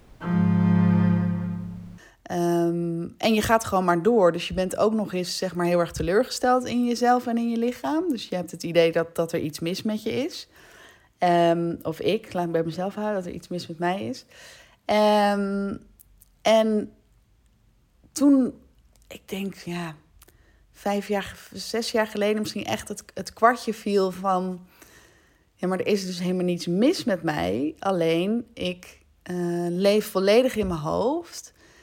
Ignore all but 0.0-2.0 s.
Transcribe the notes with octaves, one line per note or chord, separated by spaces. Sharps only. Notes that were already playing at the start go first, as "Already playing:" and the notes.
G#2 F3